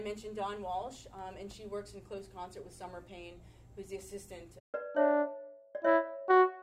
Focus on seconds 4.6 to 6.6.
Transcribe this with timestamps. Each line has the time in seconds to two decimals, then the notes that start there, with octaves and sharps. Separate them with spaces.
4.74 B4 D5
4.96 D4 C#5 E5
5.75 D5
5.84 E4 C#5 E5
6.29 F#4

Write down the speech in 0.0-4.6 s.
mentioned Dawn Walsh, um, and she works in close concert with Summer Payne, who's the assistant